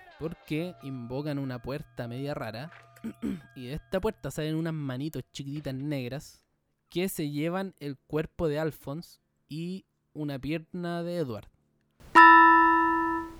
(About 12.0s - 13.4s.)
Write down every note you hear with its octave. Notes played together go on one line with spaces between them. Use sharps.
E4 B5 E6 A6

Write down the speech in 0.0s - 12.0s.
Porque invocan una puerta media rara. y de esta puerta salen unas manitos chiquititas negras que se llevan el cuerpo de Alphonse y una pierna de Edward.